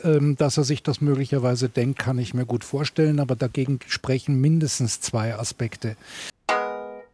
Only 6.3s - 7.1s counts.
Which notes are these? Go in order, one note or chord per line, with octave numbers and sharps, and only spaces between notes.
G#3 B3 A#4